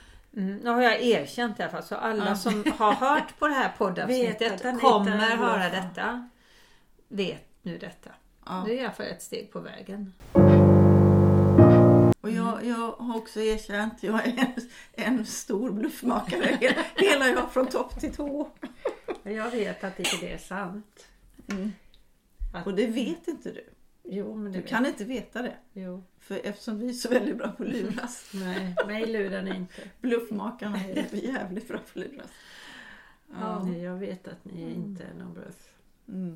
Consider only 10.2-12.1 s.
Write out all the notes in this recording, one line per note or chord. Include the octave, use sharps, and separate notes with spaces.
G1 G2 F3 C#5
A#1 A#2 F3 D#5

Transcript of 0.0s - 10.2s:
Mm, nu har jag erkänt i alla fall. Så alla Ja. som har hört på det här poddavsnittet kommer höra detta. Vet nu detta. Ja. Det är i alla fall ett steg på vägen.